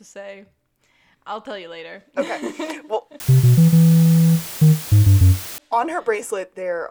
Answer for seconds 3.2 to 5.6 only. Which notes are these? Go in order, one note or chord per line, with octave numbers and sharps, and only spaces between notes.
C3
B2
E3
E3
D#3
G#2
G2
F#2